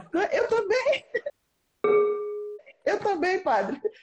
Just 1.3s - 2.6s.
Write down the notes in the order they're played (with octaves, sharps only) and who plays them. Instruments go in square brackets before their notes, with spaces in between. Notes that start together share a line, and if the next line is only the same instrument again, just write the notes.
[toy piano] G#4